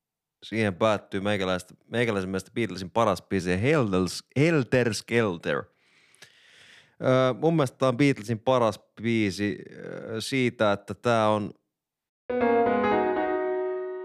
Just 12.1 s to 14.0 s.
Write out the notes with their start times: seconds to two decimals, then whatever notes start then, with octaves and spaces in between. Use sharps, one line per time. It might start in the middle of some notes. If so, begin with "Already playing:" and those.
12.30 B3
12.41 A#3 C#4
12.66 G#3 B3
12.84 G#4
12.91 D#4 F#4
13.16 D#4 F#4